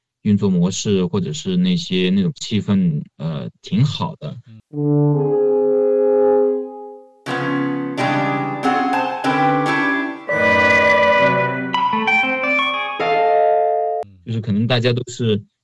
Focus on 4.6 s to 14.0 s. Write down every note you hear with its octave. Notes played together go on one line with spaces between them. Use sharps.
D3
C4 G#4
C#3 F3 B3 C#4
C#3 E3 G3 G#3 D4
C4 C#4 F4 G#4 F#5
C5 G#5 A5
D3 C4 C#4 G4 A#4 B4
C#4 D4 E4 G4
F#2 A2 D#3 B4 D5 B6
C3 F#3
B5
A3
G5
C4
D5
C#6
G#4
A4 D#5 F5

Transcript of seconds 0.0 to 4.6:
运作模式或者是那些那种气氛，呃，挺好的，